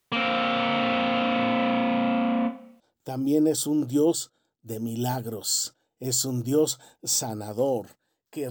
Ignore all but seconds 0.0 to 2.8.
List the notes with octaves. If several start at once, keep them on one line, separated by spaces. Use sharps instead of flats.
A#3 C4